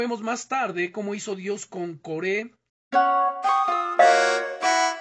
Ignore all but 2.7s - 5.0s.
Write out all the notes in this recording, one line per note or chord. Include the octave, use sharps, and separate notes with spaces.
C#4 C#5 F#5
G5 C#6 D#6
F4 E6
A#3 F#4 C#5 D#5 F5
E4 F#5 D6